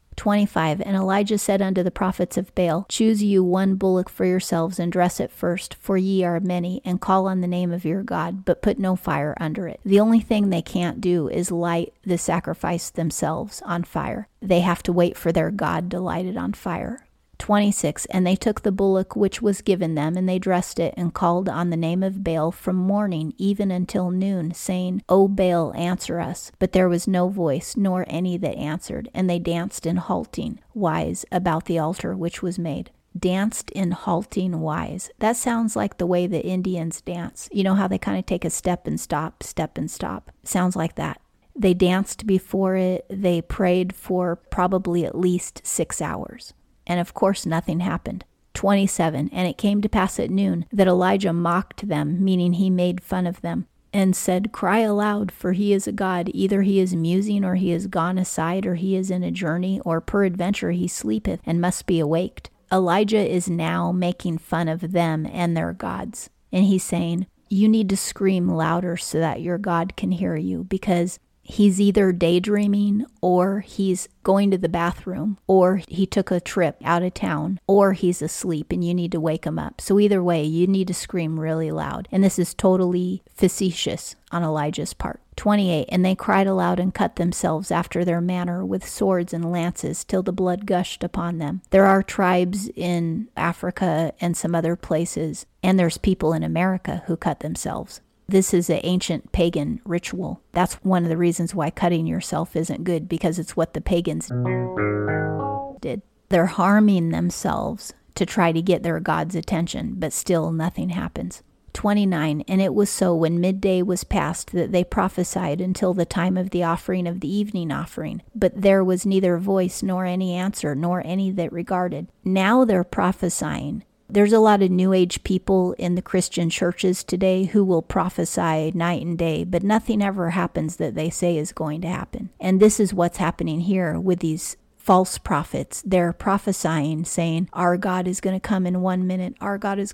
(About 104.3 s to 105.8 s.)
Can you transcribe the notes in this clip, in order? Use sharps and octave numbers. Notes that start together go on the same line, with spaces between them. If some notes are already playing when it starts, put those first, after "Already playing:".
Already playing: B2
F#3
G#2
D#3 F#5
C#4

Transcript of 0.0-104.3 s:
25 And Elijah said unto the prophets of Baal, Choose you one bullock for yourselves, and dress it first, for ye are many, and call on the name of your God, but put no fire under it. The only thing they can't do is light the sacrifice themselves on fire. They have to wait for their God to light it on fire. 26 And they took the bullock which was given them, and they dressed it, and called on the name of Baal from morning even until noon, saying, O Baal, answer us. But there was no voice, nor any that answered, and they danced in halting wise about the altar which was made. Danced in halting wise. That sounds like the way the Indians dance. You know how they kind of take a step and stop, step and stop? Sounds like that. They danced before it. They prayed for probably at least six hours and of course nothing happened. 27. And it came to pass at noon that Elijah mocked them, meaning he made fun of them, and said, Cry aloud, for he is a God. Either he is musing, or he is gone aside, or he is in a journey, or peradventure he sleepeth, and must be awaked. Elijah is now making fun of them and their gods. And he's saying, You need to scream louder so that your God can hear you, because he's either daydreaming or he's going to the bathroom or he took a trip out of town or he's asleep and you need to wake him up. So either way, you need to scream really loud. And this is totally facetious on Elijah's part. 28 And they cried aloud and cut themselves after their manner with swords and lances till the blood gushed upon them. There are tribes in Africa and some other places, and there's people in America who cut themselves. This is an ancient pagan ritual. That's one of the reasons why cutting yourself isn't good because it's what the pagans